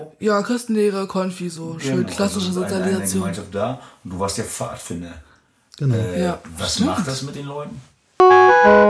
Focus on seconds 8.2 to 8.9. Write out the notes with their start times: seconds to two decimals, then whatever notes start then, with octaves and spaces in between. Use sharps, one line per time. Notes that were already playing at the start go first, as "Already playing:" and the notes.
Already playing: F#4
8.30 G#5
8.48 B4
8.64 G#3